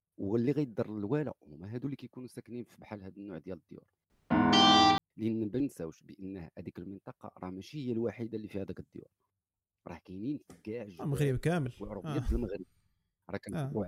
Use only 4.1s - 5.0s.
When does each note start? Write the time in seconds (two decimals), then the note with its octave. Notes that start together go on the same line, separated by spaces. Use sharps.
4.30 E2 G#2
4.53 G4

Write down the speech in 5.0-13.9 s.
لأن ما نساوش بأن هذيك المنطقة راه ماشي هي الوحيدة اللي فيها هذاك الديور راه كاينين كاع المغرب كامل. وعروبية آه. المغرب. راه كنهضروا آه.